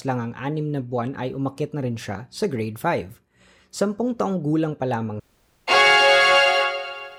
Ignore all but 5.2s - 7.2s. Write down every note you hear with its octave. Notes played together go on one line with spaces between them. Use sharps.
F#4 G#4 C#5 F5 F6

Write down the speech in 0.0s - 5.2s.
lang ang anim na buwan ay umakit na rin siya sa grade 5. Sampung taong gulang pa lamang